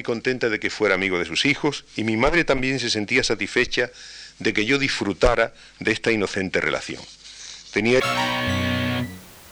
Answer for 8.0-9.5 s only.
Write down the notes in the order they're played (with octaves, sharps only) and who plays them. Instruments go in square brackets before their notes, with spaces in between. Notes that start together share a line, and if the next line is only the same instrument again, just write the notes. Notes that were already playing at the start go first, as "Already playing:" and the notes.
[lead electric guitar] B2 C#5 [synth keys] F5 E6 F6
[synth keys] G5 A#5 B5
F#2 B6